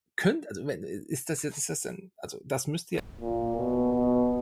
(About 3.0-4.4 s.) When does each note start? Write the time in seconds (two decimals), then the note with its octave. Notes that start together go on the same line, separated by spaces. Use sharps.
3.21 A#2
3.57 B2
3.93 B2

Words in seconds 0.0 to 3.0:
könnte, also wenn, ist das jetzt, ist das denn, also das müsste ja.